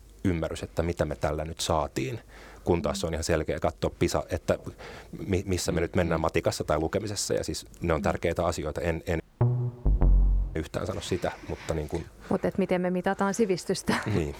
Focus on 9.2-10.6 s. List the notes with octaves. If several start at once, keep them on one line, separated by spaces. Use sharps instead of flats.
B2
G#1
F#1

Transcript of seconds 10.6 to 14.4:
yhtään sano sitä, mutta niin kuin... Mutta miten me mitataan sivistystä, niin.